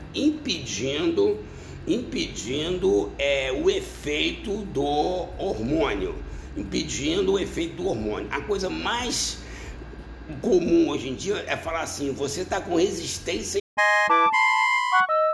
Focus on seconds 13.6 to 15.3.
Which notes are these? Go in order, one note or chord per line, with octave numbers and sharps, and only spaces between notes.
D#5 G#5 C6
E4 B4 A5 D6
B5 C6 C7
F#5 C#6
D#5 E6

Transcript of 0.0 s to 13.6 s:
impedindo, impedindo é, o efeito do hormônio, impedindo o efeito do hormônio. A coisa mais comum hoje em dia é falar assim: você está com resistência